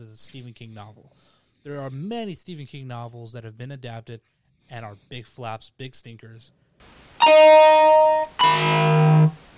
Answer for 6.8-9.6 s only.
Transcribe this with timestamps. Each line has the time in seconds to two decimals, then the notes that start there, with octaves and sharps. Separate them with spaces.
7.22 D#5 A#5
8.41 D#3 B5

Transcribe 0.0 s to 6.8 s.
it's a Stephen King novel. There are many Stephen King novels that have been adapted and are big flaps, big stinkers.